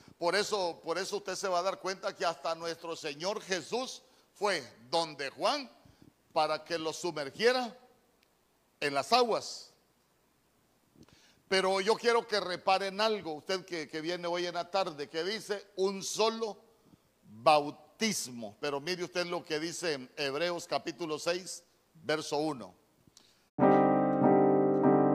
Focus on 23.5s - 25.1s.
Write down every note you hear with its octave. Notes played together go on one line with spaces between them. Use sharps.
D3 G3 C4 D#4 G4
D3 G3 C4 D#4 G4
D3 G3 C4 D#4 G4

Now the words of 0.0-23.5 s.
Por eso, por eso usted se va a dar cuenta que hasta nuestro Señor Jesús fue donde Juan para que lo sumergiera en las aguas. Pero yo quiero que reparen algo, usted que, que, viene hoy en la tarde, que dice un solo bautismo. Pero mire usted lo que dice en Hebreos capítulo 6, verso 1.